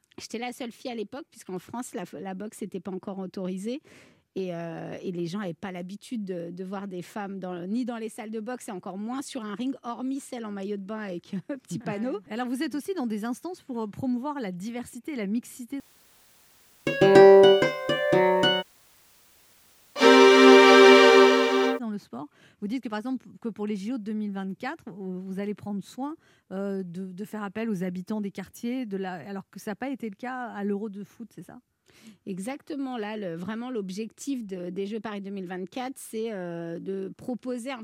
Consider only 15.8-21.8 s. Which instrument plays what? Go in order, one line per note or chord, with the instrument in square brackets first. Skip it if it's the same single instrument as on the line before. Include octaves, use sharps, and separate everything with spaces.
[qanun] C#5
G3
G4
F#5
C5
D5
F#3
F#5
[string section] C4 G4 A#4 D5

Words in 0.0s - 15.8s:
J'étais la seule fille à l'époque, puisqu'en France, la, la boxe n'était pas encore autorisée. Et, euh, et les gens n'avaient pas l'habitude de, voir des femmes ni dans les salles de boxe et encore moins sur un ring, hormis celle en maillot de bain avec un petit panneau. Alors, vous êtes aussi dans des instances pour euh, promouvoir la diversité et la mixité